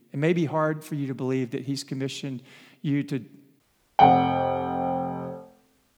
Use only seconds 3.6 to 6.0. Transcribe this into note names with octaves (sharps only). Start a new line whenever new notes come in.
F1 F#5 G5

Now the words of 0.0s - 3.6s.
It may be hard for you to believe that he's commissioned you to